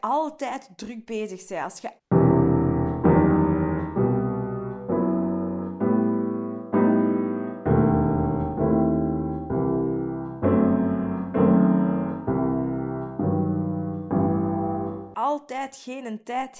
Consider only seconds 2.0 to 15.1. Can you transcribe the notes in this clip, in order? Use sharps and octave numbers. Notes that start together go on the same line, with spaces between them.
E1 E2 C3 E3 G3
F#1 E2 D#3 G3 D#4
C2 B2 G3
F#1 F#2 F#3 B3 E4
A2 G3 B3
A2 G3 B3 D#4
E1 D#2 D#3 A3
D#2 D#3 A3 C4 E4
C2 C3 E3
G1 F#2 F#3 A3 C4
F#1 F#2 D#3 A3 C4
C2 C3 E3
G2 D#3 F#3
A1 G2 E3 G3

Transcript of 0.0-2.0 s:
altijd druk bezig bent, als je